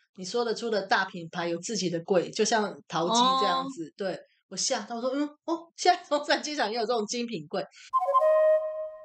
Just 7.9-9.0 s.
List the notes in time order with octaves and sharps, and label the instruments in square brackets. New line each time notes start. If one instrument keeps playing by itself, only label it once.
[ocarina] C6
F#5
C#5
C6
D#5